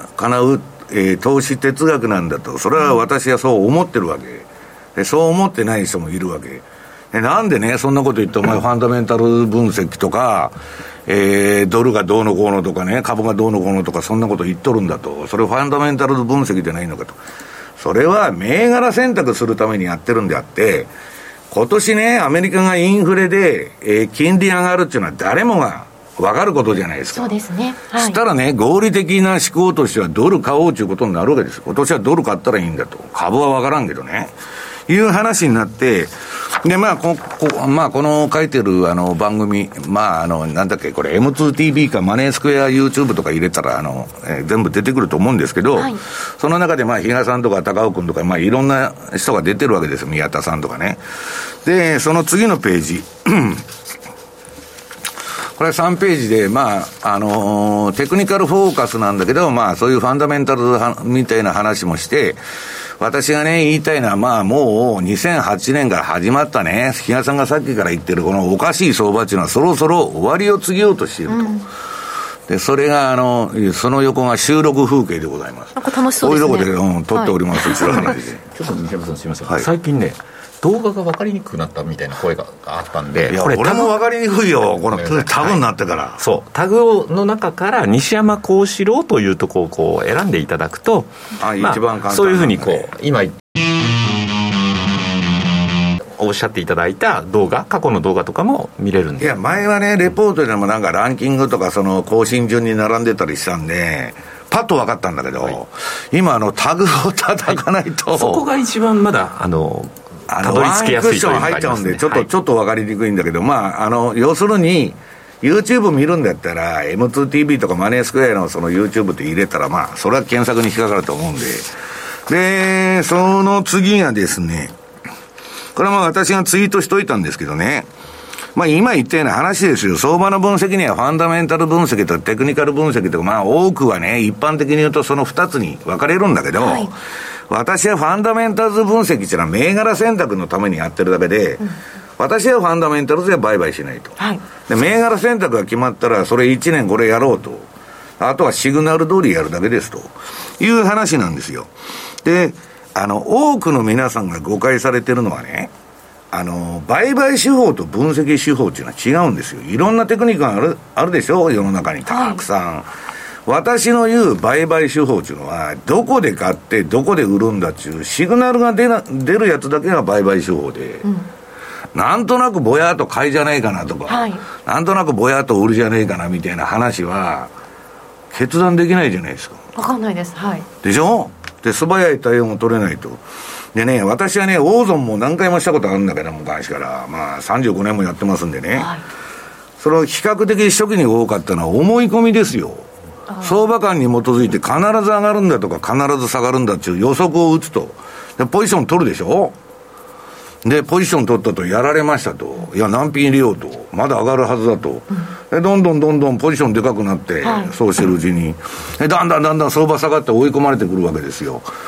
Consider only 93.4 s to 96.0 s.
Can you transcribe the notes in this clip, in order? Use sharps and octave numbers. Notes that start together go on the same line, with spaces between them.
E3
A#2
G#2
G#2
G2
F#2
G2
F#2
F2
F#2
F2
F2